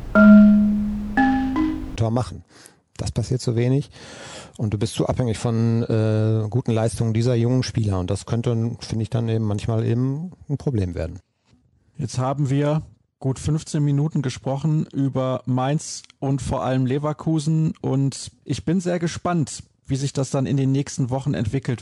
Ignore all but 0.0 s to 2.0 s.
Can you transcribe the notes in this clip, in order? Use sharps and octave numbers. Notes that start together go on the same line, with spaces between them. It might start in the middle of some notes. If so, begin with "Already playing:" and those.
G#3
C4
D#4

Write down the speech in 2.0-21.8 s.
Tor machen. Das passiert zu wenig. Und du bist zu abhängig von äh, guten Leistungen dieser jungen Spieler. Und das könnte, finde ich, dann eben manchmal eben ein Problem werden. Jetzt haben wir gut 15 Minuten gesprochen über Mainz und vor allem Leverkusen. Und ich bin sehr gespannt, wie sich das dann in den nächsten Wochen entwickelt.